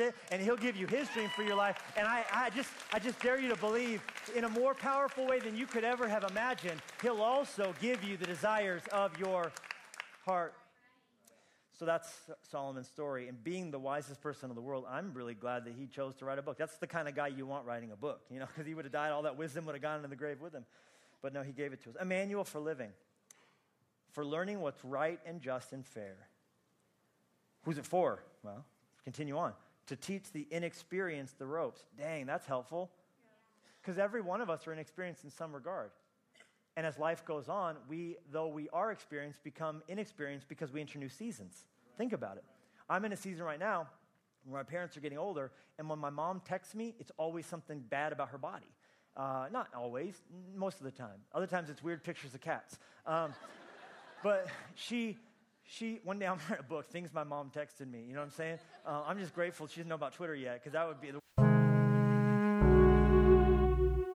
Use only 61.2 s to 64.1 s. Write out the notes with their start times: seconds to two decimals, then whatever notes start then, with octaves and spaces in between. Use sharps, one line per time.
61.38 C3 D#3 G#3
62.61 B1 D3 F#4